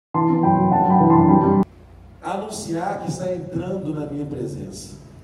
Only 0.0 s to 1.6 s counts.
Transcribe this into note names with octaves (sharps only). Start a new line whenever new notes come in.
E3 A5 C6
B3
F#2 G5 B5
F#2
F#2 F#5 A5
F#2 G5 B5
E3
F#2 A5 C6
G3 G5 B5
G3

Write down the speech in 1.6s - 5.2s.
anunciar que está entrando na minha presença.